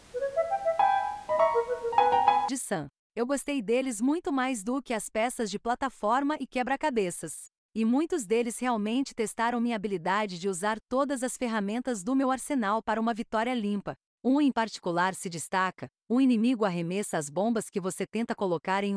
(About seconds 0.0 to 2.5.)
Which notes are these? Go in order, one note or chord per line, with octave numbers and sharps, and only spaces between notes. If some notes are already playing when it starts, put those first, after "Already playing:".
B4
C#5
E5
G5
E5
G5 G#5 B5
D#5 B5
E5 A#5 C#6
A#4
B4
A#4
A#5
B4 G#5 B5
G5 A#5
G#5 B5